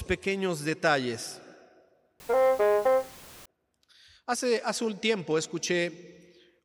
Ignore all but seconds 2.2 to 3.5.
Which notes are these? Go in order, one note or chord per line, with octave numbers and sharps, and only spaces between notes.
A#3
C4
G#3
C4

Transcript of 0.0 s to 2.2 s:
pequeños detalles.